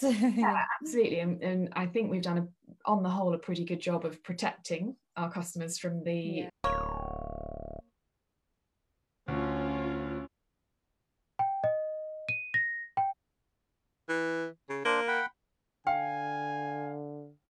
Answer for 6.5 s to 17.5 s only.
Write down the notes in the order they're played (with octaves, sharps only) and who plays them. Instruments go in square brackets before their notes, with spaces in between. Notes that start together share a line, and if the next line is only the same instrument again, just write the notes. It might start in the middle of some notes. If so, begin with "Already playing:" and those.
[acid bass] D1 [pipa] A#3 C#5
[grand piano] D2 [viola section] C#4 F4
[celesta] G5
D#5
D#7
A#6
G5
[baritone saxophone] E3
C#3
[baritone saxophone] A#3 [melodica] D4 C5
[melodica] F#5 G5 B5
[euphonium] D3 [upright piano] F5 [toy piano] G5 [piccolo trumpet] G#5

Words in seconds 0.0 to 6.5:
yeah, absolutely. And, and, I think we've done, a, on the whole, a pretty good job of protecting our customers from the yeah.